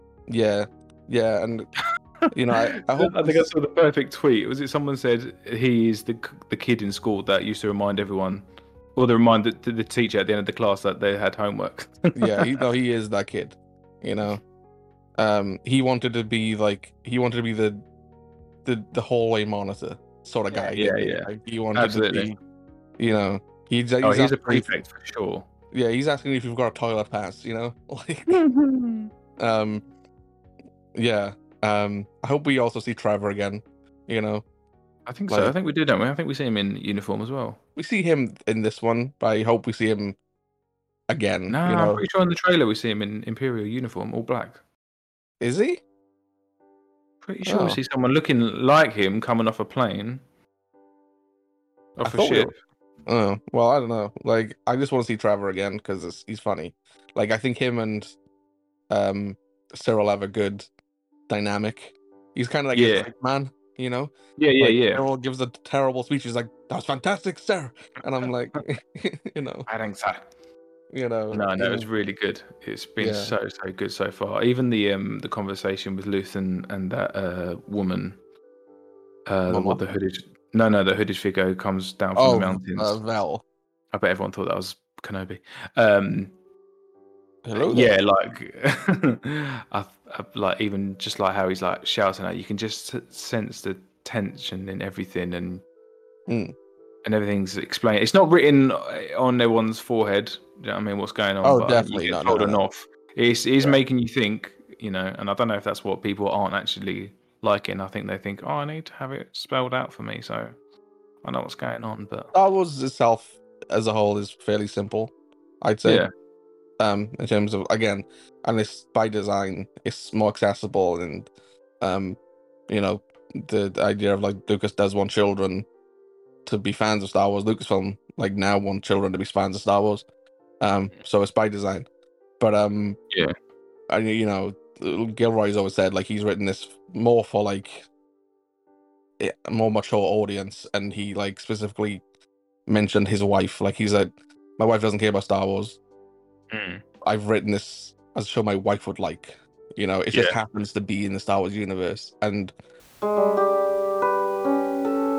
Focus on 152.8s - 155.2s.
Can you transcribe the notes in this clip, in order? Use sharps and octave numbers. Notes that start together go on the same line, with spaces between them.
G#3
G3
G4
B4
C#4
A4